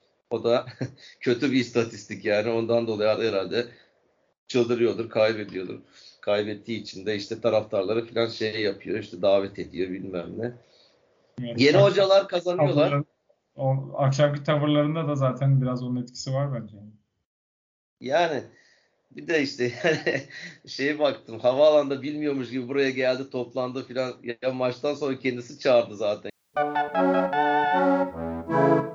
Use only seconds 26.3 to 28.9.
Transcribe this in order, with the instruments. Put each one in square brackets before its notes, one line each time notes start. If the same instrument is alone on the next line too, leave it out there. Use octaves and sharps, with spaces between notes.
[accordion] D3 [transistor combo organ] D5 F#5
[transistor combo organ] F#5 A5
[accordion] F#3 C#4 [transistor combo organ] E5 G#5
[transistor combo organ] E5 G#5
[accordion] D3 [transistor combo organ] F#5 A5
[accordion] F#3 C#4
E2
C#3 E3 A3 E4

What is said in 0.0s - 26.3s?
O da kötü bir istatistik yani. Ondan dolayı herhalde çıldırıyordur, kaybediyordur. Kaybettiği için de işte taraftarları falan şey yapıyor. işte davet ediyor bilmem ne. Yeni hocalar kazanıyorlar. O akşamki tavırlarında da zaten biraz onun etkisi var bence. Yani bir de işte yani şeye baktım havaalanında bilmiyormuş gibi buraya geldi toplandı filan ya maçtan sonra kendisi çağırdı zaten